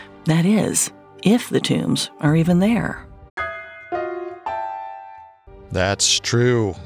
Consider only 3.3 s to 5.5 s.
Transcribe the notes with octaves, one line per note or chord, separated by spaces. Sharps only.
E5 D#6 F#6 G#6 C7
F4 F#4 D#5
E5 G5 A5